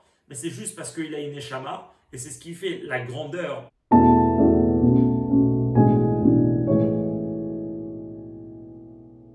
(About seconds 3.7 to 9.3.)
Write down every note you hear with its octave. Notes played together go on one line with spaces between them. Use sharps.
E2 B2 A3 E4 A5
E2 B2 A3 E4
B1 B2 A3 C#4
B1 B2 A3 C#4
B1 A2 E3 G#3 D4 G#5
B1 A2 E3 G#3 D4
A2 E3 G#3 C#5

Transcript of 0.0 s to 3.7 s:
Mais c'est juste parce qu'il a une échama et c'est ce qui fait la grandeur